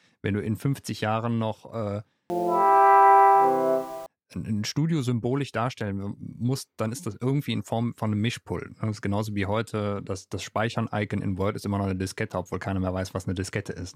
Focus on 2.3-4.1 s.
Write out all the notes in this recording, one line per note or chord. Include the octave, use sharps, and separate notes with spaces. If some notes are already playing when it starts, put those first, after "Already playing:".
Already playing: A2 F3
E4 G4
C3 E3